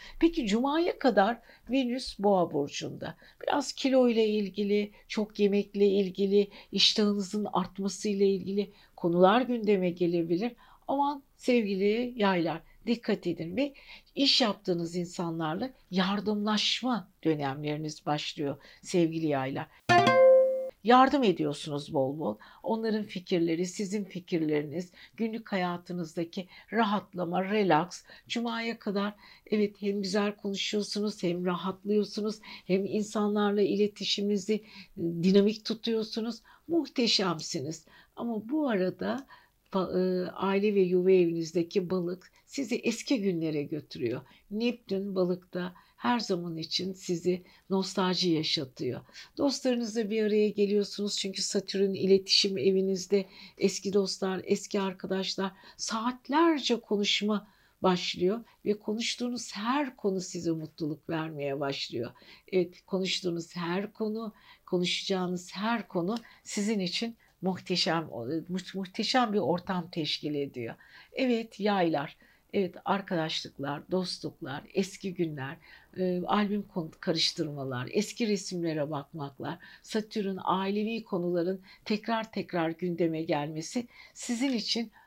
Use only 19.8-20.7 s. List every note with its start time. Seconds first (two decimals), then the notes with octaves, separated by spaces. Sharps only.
19.89 F4
19.98 G4
20.07 C5